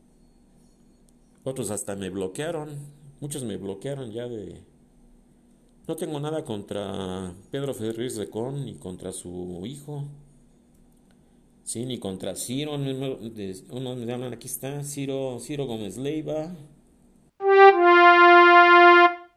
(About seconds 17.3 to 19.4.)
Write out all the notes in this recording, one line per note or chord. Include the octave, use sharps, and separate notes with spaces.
G4
F4